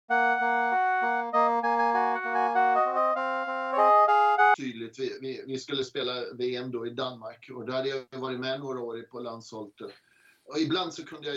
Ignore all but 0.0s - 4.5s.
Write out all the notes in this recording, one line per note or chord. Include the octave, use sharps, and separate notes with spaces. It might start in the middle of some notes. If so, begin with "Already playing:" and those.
A#3 F#5
A#3
F#4
A#3
A#3 D#5
A#3 G#5
G#5
F#4 G#5
F#5
A#3
G#5
F#4 F#5
D#5
C4
D#5
C4 F5
C4
C#5
G#4 D#5
G#4 F5
G#4 F#5